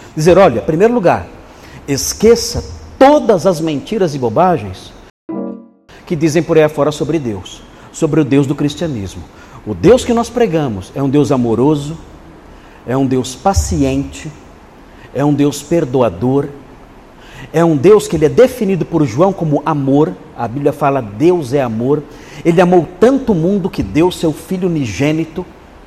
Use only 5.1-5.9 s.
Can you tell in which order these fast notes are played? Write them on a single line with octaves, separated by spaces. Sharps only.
E4 G3 A#3 C#4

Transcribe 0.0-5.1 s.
Dizer, olha, em primeiro lugar, esqueça todas as mentiras e bobagens